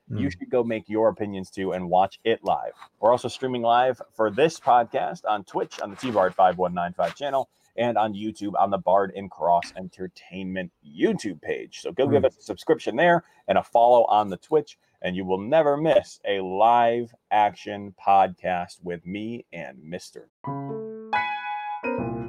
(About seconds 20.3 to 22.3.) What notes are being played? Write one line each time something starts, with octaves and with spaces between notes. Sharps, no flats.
C#3 B5
A3
G#5 B5 F#6 B6 C#7
B3 C#4 A#4 C5 D#7
C2 A#2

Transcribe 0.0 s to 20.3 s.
You should go make your opinions too and watch it live. We're also streaming live for this podcast on Twitch on the T-Bard 5195 channel and on YouTube on the Bard and Cross Entertainment YouTube page. So go give us a subscription there and a follow on the Twitch, and you will never miss a live action podcast with me and Mr.